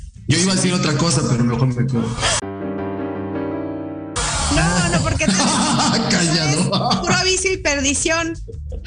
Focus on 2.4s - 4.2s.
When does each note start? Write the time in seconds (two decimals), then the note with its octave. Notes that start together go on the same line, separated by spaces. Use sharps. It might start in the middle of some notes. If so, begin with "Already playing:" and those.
2.42 G2 G4
2.60 D#3 G3 C#4 G4
2.78 G2 G4
2.97 D#3 G3 C#4
3.15 G2 G4
3.33 D#3 G3 C#4
3.51 E4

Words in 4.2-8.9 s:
No, no, porque te- Callado. puro vicio y perdición.